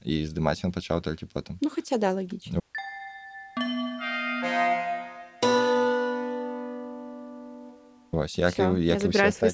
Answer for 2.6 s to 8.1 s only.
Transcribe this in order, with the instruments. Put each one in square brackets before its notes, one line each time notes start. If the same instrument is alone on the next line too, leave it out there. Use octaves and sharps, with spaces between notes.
[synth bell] G5 A6
B3 E5
[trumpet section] D#5 F5 G5
[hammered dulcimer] F3 [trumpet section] G#3 D#4
[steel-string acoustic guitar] B3 D4